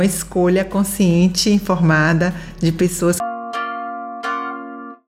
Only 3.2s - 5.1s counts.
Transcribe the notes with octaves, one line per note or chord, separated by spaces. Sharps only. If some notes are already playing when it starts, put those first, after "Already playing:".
Already playing: A#3 C#4 F4 F5
A#3 C#4 F4
A#3 C#4 F4 F#5